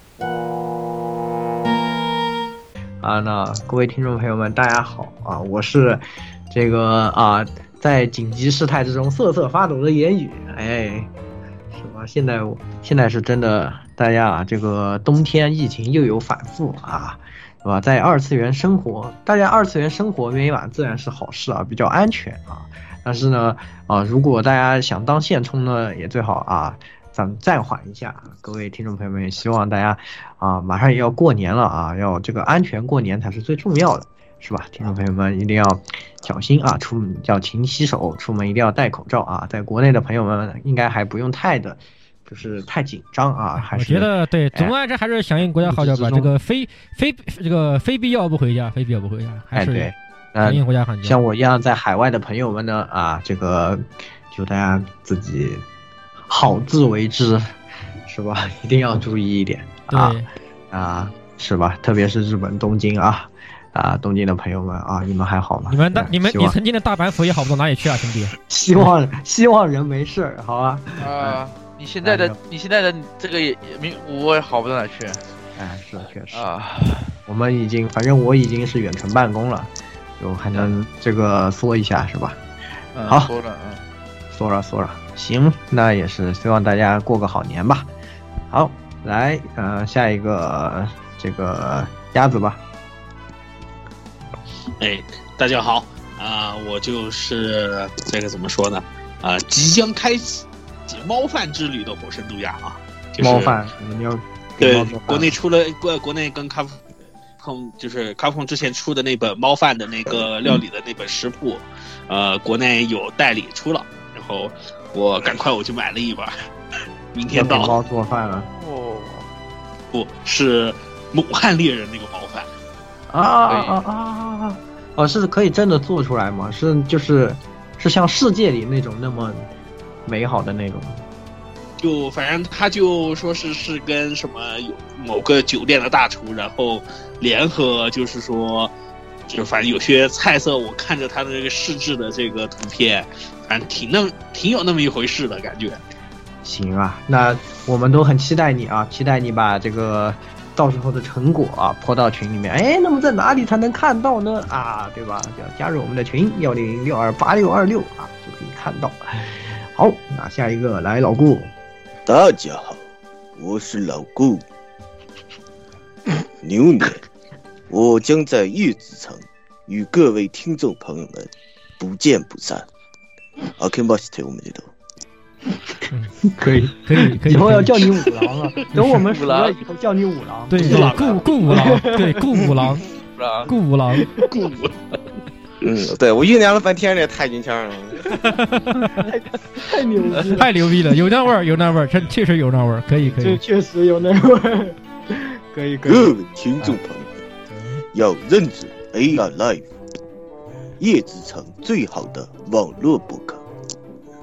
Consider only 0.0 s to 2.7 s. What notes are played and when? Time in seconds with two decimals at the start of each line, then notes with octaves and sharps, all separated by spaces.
0.21 A#2 E3 F#5
1.65 A#3 A#4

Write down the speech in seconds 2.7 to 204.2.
啊，那各位听众朋友们，大家好啊！我是这个啊，在紧急事态之中瑟瑟发抖的言语。哎，是吧？现在现在是真的，大家啊，这个冬天疫情又有反复啊，是吧？在二次元生活，大家二次元生活每晚自然是好事啊，比较安全啊。但是呢，啊，如果大家想当现充呢，也最好啊。咱们暂缓一下，各位听众朋友们，也希望大家啊，马上也要过年了啊，要这个安全过年才是最重要的，是吧？听众朋友们一定要小心啊，出门要勤洗手，出门一定要戴口罩啊。在国内的朋友们应该还不用太的，就是太紧张啊。还是我觉得对，总而言之还是响应国家号召吧。这个非非这个非必要不回家，非必要不回家。哎，对，响应国家号召。像我一样在海外的朋友们呢啊，这个就大家自己。好自为之，是吧？一定要注意一点啊啊，是吧？特别是日本东京啊啊，东京的朋友们啊，你们还好吗？你们大你们你曾经的大阪府也好不到哪里去啊，兄弟。希望希望人没事儿，好吧？啊，你现在的你现在的这个也没我也好不到哪去。哎，是确实啊，我们已经反正我已经是远程办公了，就还能这个说一下是吧？好，说了，嗯，缩了缩了。行，那也是希望大家过个好年吧。好，来，呃，下一个这个鸭子吧。哎，大家好啊，我就是这个怎么说呢？啊，即将开启猫饭之旅的火神杜亚啊。猫饭，你要对国内出了国国内跟卡空就是卡空之前出的那本猫饭的那个料理的那本食谱，呃，国内有代理出了，然后。我赶快我就买了一碗，明天到。猫做饭了哦，不是猛汉猎人那个猫饭啊啊啊啊！哦，是可以真的做出来吗？是就是是像世界里那种那么美好的那种？就反正他就说是是跟什么有某个酒店的大厨，然后联合就是说，就反正有些菜色，我看着他的这个试制的这个图片。反正挺那挺有那么一回事的感觉，行啊，那我们都很期待你啊，期待你把这个到时候的成果啊泼到群里面。哎，那么在哪里才能看到呢？啊，对吧？要加入我们的群幺零零六二八六二六啊，就可以看到。好，那下一个来老顾，大家好，我是老顾。牛年，我将在月子城与各位听众朋友们不见不散。啊，肯巴西特，我们这都，可以，可以，可以。以后要叫你五郎了，等我们熟了以后叫你五郎。对，顾顾五郎， 对，顾五郎，顾五郎，顾五郎。嗯，对我酝酿了半天这，太金枪了，太牛逼，太牛逼了，有那味儿，有那味儿，真确实有那味儿，可以，可以，确实有那味儿，可以，可以。各位听众朋友们，要认准 AI Live。叶子城最好的网络博客。